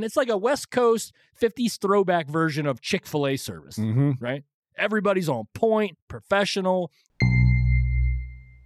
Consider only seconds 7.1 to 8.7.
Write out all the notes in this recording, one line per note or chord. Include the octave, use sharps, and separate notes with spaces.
B1 C7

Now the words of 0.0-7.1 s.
It's like a West Coast 50s throwback version of Chick-fil-A service, Mm-hmm. right? Everybody's on point, professional,